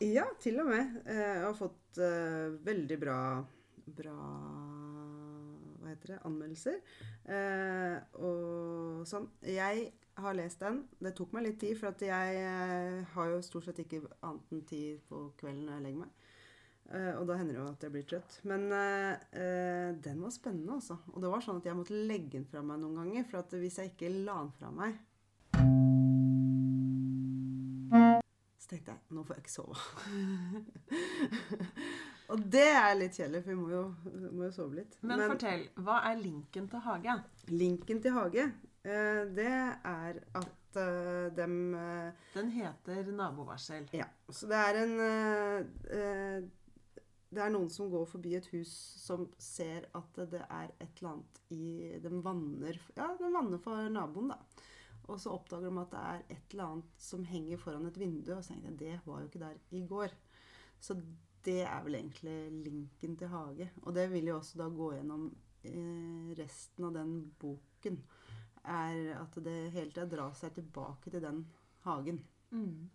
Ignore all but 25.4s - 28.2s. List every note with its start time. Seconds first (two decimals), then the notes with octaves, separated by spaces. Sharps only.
25.54 C3
27.93 A#3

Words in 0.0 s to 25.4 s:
Ja, til og med. Eh, har fått eh, veldig bra Bra Hva heter det? Anmeldelser. Eh, og sånn. Jeg har lest den. Det tok meg litt tid, for at jeg eh, har jo stort sett ikke annet enn tid på kvelden når jeg legger meg. Eh, og da hender det jo at jeg blir trøtt. Men den var spennende, altså. Og det var sånn at jeg måtte legge den fra meg noen ganger. For at hvis jeg ikke la den fra meg,